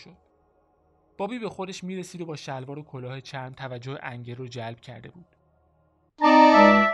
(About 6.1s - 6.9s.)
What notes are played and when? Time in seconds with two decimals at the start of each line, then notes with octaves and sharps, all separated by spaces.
6.21 C4 D#4 D5 A5 A#5
6.54 C#2 E5